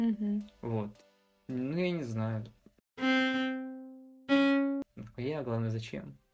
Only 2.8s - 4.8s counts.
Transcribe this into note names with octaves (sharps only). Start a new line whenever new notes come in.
C4
C#4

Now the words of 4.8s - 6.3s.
Я, главное, зачем?